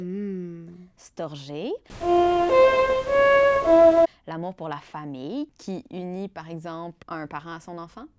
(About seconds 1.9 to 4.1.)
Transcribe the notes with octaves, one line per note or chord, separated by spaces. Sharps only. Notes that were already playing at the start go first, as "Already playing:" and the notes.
F4
C5
C#5
E4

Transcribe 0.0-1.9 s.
Hmm. Storgé,